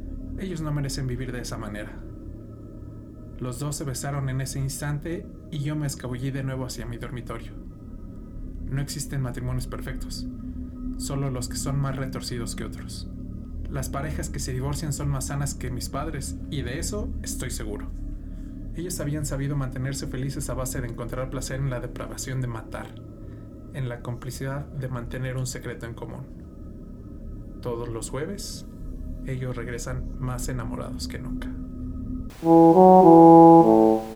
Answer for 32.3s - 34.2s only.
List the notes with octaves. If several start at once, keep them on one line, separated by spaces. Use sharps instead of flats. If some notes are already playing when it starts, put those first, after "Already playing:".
E3
F#3
E3
A2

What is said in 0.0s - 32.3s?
Ellos no merecen vivir de esa manera. Los dos se besaron en ese instante y yo me escabullí de nuevo hacia mi dormitorio. No existen matrimonios perfectos, solo los que son más retorcidos que otros. Las parejas que se divorcian son más sanas que mis padres y de eso estoy seguro. Ellos habían sabido mantenerse felices a base de encontrar placer en la depravación de matar, en la complicidad de mantener un secreto en común. Todos los jueves, ellos regresan más enamorados que nunca.